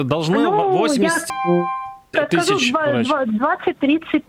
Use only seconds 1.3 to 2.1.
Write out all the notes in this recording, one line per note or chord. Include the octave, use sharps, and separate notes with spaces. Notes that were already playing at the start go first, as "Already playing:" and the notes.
Already playing: G5 C6
F3